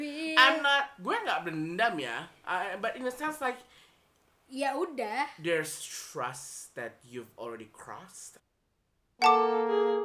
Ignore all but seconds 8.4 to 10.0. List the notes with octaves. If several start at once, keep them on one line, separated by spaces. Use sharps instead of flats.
A#3 A4 F#5 A5 D6
G#4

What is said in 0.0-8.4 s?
I'm not gue nggak dendam ya. I- but in a sense like ya udah there's trust that you've already crossed.